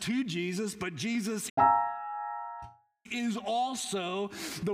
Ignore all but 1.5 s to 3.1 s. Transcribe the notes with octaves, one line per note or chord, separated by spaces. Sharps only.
F5 G#5 A#5 E6